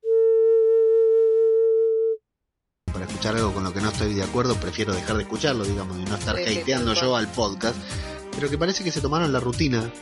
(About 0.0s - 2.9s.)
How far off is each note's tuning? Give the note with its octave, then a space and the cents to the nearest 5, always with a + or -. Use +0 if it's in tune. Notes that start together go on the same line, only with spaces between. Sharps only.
A4 +35